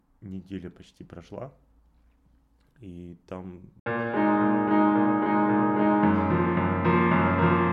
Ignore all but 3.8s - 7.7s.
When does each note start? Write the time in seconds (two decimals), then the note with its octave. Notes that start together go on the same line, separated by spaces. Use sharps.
3.86 A#2
4.14 G#3 D#4
4.41 A#2
4.68 G#3 D#4
4.95 A#2
5.22 G#3 D#4
5.49 A#2
5.76 G#3 D#4
6.03 F#2
6.30 F3 A#3
6.57 F#2
6.85 F3 A#3
7.11 F#2
7.39 F3 A#3